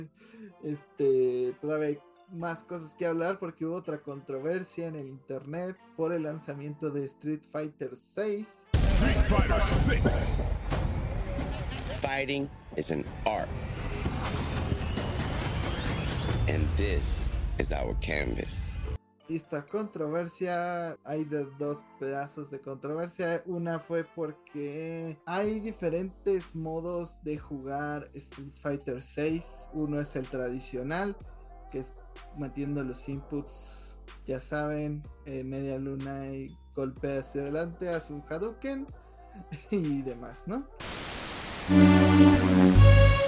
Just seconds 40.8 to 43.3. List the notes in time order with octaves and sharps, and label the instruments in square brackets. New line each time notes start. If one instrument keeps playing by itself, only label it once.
[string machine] F#2 D4
[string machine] F#2 [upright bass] B3
[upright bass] G1 [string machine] C#5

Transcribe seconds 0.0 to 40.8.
Este, todavía hay más cosas que hablar porque hubo otra controversia en el internet por el lanzamiento de Street Fighter 6. Fighter 6. Fighting is an art. And this is our canvas. Esta controversia, hay de dos pedazos de controversia. Una fue porque hay diferentes modos de jugar Street Fighter 6. Uno es el tradicional, que es metiendo los inputs, ya saben, eh, media luna y golpe hacia adelante, hace un Hadouken y demás, ¿no?